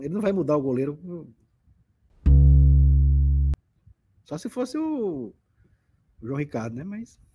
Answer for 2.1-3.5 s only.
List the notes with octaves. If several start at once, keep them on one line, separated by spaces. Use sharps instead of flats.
C#2